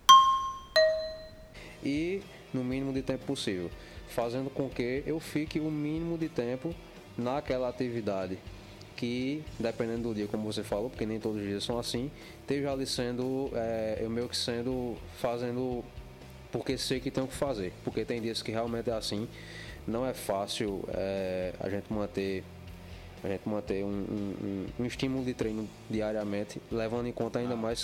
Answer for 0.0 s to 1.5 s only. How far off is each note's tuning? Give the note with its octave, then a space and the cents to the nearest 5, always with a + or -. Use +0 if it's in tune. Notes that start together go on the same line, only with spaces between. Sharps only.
C6 +35
D#5 +30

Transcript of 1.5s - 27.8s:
e no mínimo de tempo possível, fazendo com que eu fique o mínimo de tempo naquela atividade que, dependendo do dia, como você falou, porque nem todos os dias são assim, esteja ali sendo, é, eu meio que sendo, fazendo porque sei que tenho que fazer. Porque tem dias que realmente é assim. Não é fácil é, a gente manter a gente manter um, um, um, estímulo de treino diariamente, levando em conta ainda mais